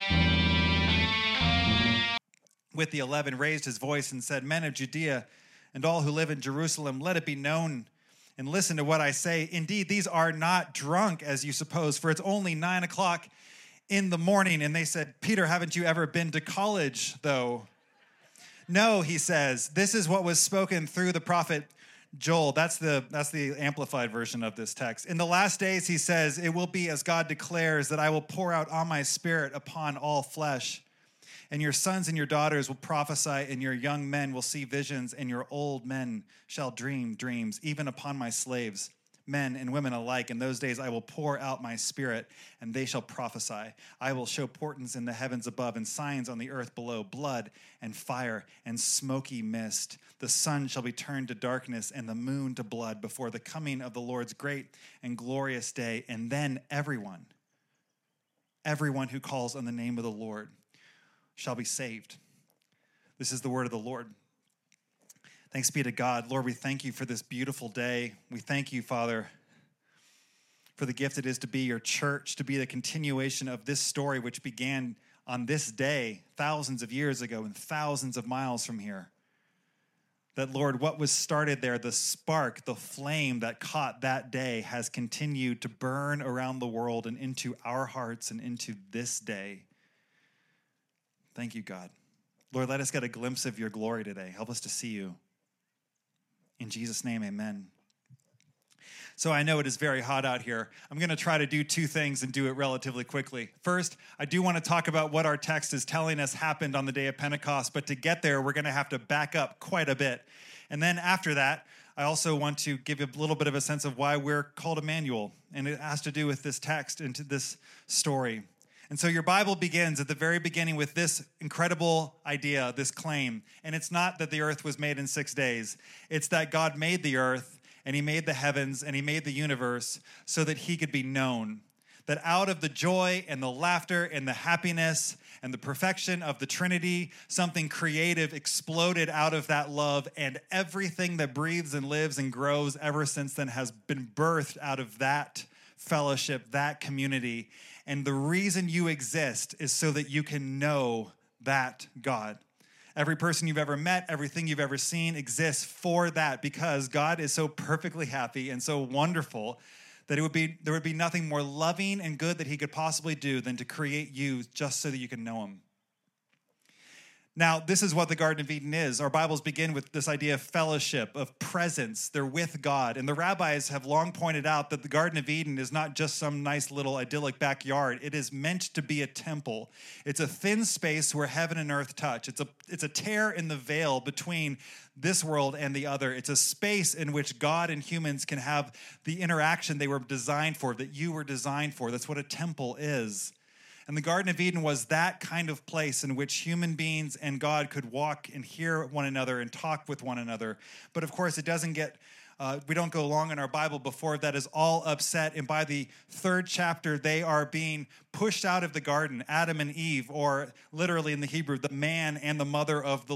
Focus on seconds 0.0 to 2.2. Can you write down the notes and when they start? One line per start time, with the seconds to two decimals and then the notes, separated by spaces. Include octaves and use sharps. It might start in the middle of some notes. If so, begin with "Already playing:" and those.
Already playing: G3
0.10 E2 G2
0.89 A3
1.34 C4
1.40 E2 A#3
1.53 F2
1.66 F2 A2
1.79 G2 A#2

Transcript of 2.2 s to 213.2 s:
with the eleven raised his voice and said, Men of Judea and all who live in Jerusalem, let it be known and listen to what I say. Indeed, these are not drunk as you suppose, for it's only nine o'clock in the morning. And they said, Peter, haven't you ever been to college, though? No, he says, this is what was spoken through the prophet Joel. That's the that's the amplified version of this text. In the last days, he says, It will be as God declares that I will pour out on my spirit upon all flesh and your sons and your daughters will prophesy, and your young men will see visions, and your old men shall dream dreams, even upon my slaves, men and women alike. In those days I will pour out my spirit, and they shall prophesy. I will show portents in the heavens above, and signs on the earth below blood and fire and smoky mist. The sun shall be turned to darkness, and the moon to blood before the coming of the Lord's great and glorious day. And then everyone, everyone who calls on the name of the Lord, shall be saved. This is the word of the Lord. Thanks be to God. Lord, we thank you for this beautiful day. We thank you, Father, for the gift it is to be your church, to be the continuation of this story which began on this day, thousands of years ago, and thousands of miles from here. That, Lord, what was started there, the spark, the flame that caught that day, has continued to burn around the world and into our hearts and into this day. Thank you, God. Lord, let us get a glimpse of your glory today. Help us to see you. In Jesus' name, amen. So I know it is very hot out here. I'm going to try to do two things and do it relatively quickly. First, I do want to talk about what our text is telling us happened on the day of Pentecost, but to get there, we're going to have to back up quite a bit. And then after that, I also want to give you a little bit of a sense of why we're called Immanuel, and it has to do with this text and this story. And so your Bible begins at the very beginning with this incredible idea, this claim. And it's not that the earth was made in six days, it's that God made the earth and he made the heavens and he made the universe so that he could be known. That out of the joy and the laughter and the happiness and the perfection of the Trinity, something creative exploded out of that love, and everything that breathes and lives and grows ever since then has been birthed out of that fellowship, that community. And the reason you exist is so that you can know that God. Every person you've ever met, everything you've ever seen exists for that because God is so perfectly happy and so wonderful that it would be there would be nothing more loving and good that he could possibly do than to create you just so that you can know him. Now, this is what the Garden of Eden is. Our Bibles begin with this idea of fellowship, of presence. They're with God. And the rabbis have long pointed out that the Garden of Eden is not just some nice little idyllic backyard. It is meant to be a temple. It's a thin space where heaven and earth touch. It's a, it's a tear in the veil between this world and the other. It's a space in which God and humans can have the interaction they were designed for, that you were designed for. That's what a temple is. And the Garden of Eden was that kind of place in which human beings and God could walk and hear one another and talk with one another. But of course, it doesn't get uh, we don't go long in our Bible before that is all upset. And by the third chapter, they are being pushed out of the garden. Adam and Eve, or literally in the Hebrew, the man and the mother of the